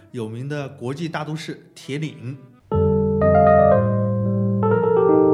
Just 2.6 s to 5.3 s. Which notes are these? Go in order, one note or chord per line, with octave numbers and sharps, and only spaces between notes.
F2 D3 G3 A4
F2 D3 G3 D#5
F5
D#5
D5
A2 G3 C5
A2 G3
A4
A#2 F3 A#4
A4
G4
D#4